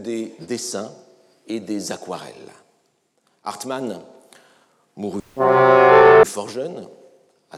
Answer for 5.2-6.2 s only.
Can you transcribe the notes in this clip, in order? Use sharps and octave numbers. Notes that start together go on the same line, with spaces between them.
C3 F#3
A4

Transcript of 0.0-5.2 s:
des dessins et des aquarelles. Hartmann mourut